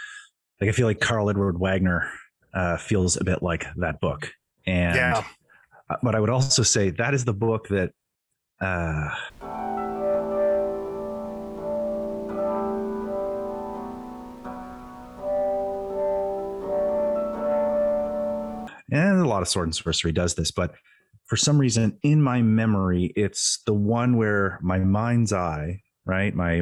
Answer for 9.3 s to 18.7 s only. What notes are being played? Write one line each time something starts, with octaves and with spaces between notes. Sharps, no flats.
C3 E3 A3 F#5
F#5 G5
E5
D5
C3 E3 A3 D5
D5
C5
B4
G2 E3 A3
G2 E3 A3
A2 G3 B3 B4
A4
G4
A4
A2 G3 B3 B4
C5
A4 B4
C5
B2 F#3 B3 B4
B2 F#3 B3
C3 G3 B3
C3 G3 B3 A4
E4
E4
F#2 D3 F#3 A3 F#4
F#4
D5
E5
E5
F#2 D3 F#3 A3 F#5
E5
D5
C5
F#2 F#3 A3 D5
E5
F#5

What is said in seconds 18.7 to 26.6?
and a lot of sword and sorcery does this, but for some reason in my memory, it's the one where my mind's eye, right, my